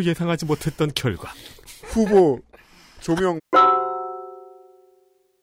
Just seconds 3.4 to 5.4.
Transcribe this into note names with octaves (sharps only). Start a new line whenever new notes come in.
F#4 G4 C5 F#5 A#5 E6